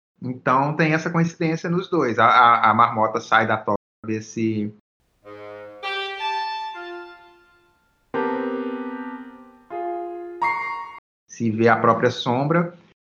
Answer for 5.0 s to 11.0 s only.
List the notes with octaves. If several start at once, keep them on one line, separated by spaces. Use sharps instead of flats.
G#2
G4
A5
F4
B3 C4 G4 A#4 A5
F4 G#4
A#5 C#6 C7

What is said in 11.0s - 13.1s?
se vê a própria sombra,